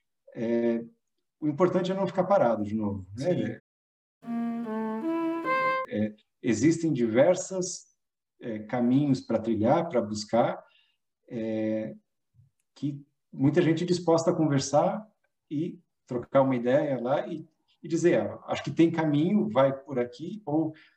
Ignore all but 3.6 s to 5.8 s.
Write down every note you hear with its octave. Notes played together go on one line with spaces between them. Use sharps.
A#3
A3
E4
C5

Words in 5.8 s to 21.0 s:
É, existem diversos é, caminhos para trilhar, para buscar, é, que muita gente é disposta a conversar e trocar uma ideia lá e, e dizer, ah, acho que tem caminho, vai por aqui, ou,